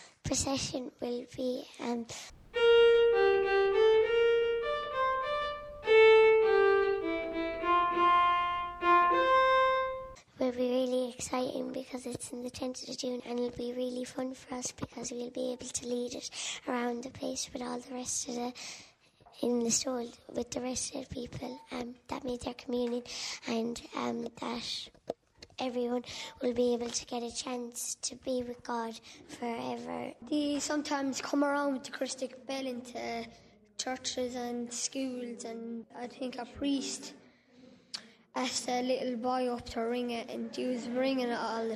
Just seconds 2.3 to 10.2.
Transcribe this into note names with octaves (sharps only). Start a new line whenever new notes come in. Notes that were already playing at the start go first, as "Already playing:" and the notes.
A#4
G4
G4
A4
A#4
D5
C5
D5
A4
G4
E4
E4
F4
F4
F4
C5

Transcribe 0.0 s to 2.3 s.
procession will be um,